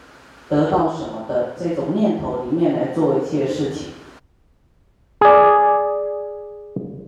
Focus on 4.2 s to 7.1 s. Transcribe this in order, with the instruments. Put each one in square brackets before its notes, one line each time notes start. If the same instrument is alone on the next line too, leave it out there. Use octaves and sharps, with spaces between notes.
[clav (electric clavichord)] G#4 D5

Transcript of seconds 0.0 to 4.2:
得到什么的这种念头里面来做一些事情。